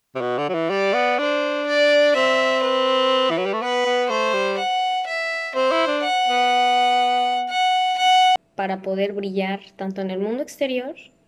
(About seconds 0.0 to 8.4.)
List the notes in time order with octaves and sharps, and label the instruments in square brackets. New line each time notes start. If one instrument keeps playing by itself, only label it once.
[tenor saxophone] C3
B2
D3
F#3
E3
[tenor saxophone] G3 [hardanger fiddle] D5
[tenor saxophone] B3
[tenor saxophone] D4 [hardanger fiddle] C5
[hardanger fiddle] D5
[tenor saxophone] C4 [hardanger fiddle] E5
[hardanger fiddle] B4
[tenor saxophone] E3
F#3
G3
A3
[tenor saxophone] B3 [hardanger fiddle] B4
[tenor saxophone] B3
[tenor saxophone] A3 [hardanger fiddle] C5
[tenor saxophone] G3
[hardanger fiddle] F#5
E5
[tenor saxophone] C4 [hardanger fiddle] C5
[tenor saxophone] E4
D4
[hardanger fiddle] F#5
[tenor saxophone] B3
[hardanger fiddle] F#5
F#5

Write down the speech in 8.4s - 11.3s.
para poder brillar tanto en el mundo exterior